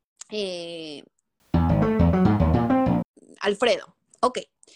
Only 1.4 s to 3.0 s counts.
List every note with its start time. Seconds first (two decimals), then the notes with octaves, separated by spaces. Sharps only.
1.54 E2
1.69 G#1
1.82 A3
1.99 E2
2.13 F#3
2.25 G#2
2.40 D#2
2.53 A#2
2.70 C4
2.86 A#1